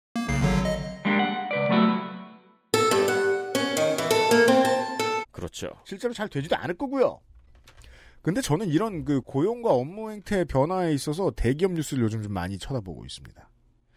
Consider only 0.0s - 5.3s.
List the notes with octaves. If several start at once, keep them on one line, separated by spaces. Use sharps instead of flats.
A#3
B1 C#3 C7
G#1 D3 F#3
D#5
G3 G#3 A#3 D4 G4
F#5
C#2 B4 D5
F#3 G3 A3 B3 E4 F#4
A4
G2
F#5
C#4
D#3
E3
A4
A#3
C4
A5
A4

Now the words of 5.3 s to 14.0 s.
그렇죠. 실제로 잘 되지도 않을 거고요. 근데 저는 이런 그 고용과 업무 행태의 변화에 있어서 대기업 뉴스를 요즘 좀 많이 쳐다보고 있습니다.